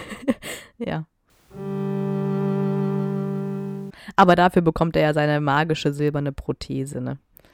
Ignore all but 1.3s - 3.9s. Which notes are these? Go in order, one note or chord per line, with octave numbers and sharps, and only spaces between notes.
D3 G3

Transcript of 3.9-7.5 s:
Aber dafür bekommt er ja seine magische silberne Prothese, ne?